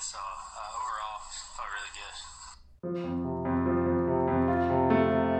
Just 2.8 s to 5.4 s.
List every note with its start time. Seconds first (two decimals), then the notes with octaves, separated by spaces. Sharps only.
2.83 F3
3.04 F2
3.24 C3
3.45 F2
3.66 F3
3.86 F2
4.08 C3
4.28 F2
4.48 F4
4.70 C3
4.90 A3
5.10 C3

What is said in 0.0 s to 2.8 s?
So uh, overall, felt really good.